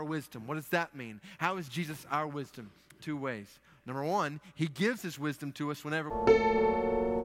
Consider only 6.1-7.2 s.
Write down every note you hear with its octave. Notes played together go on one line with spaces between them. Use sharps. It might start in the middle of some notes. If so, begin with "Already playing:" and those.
Already playing: A#2 F#3 A3
A4
A#2 F#3